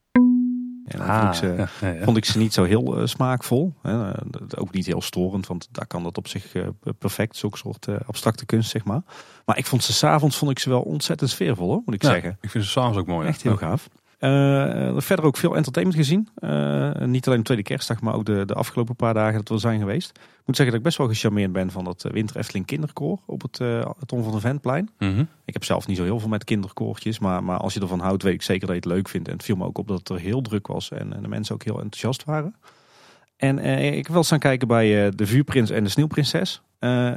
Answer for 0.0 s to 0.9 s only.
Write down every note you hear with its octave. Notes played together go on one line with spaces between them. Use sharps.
B3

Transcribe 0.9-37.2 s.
En dan vond, ik ze, Ah, ja, ja, ja. vond ik ze niet zo heel eh, smaakvol. Eh, ook niet heel storend, want daar kan dat op zich eh, perfect. Zulke soort eh, abstracte kunst, zeg maar. Maar ik vond ze s'avonds vond ik ze wel ontzettend sfeervol, hoor, moet ik Ja, zeggen. Ik vind ze s'avonds ook mooi. Echt heel gaaf. Eh, verder ook veel entertainment gezien. Eh, niet alleen de tweede kerstdag, maar ook de, de afgelopen paar dagen dat we zijn geweest. Ik moet zeggen dat ik best wel gecharmeerd ben van dat eh, Winter Efteling kinderkoor op het, eh Tom van de Ventplein. Mhm. Ik heb zelf niet zo heel veel met kinderkoortjes, maar, maar als je ervan houdt weet ik zeker dat je het leuk vindt. En het viel me ook op dat het er heel druk was en, en de mensen ook heel enthousiast waren. En eh, ik wel eens gaan kijken bij eh, de Vuurprins en de Sneeuwprinses eh,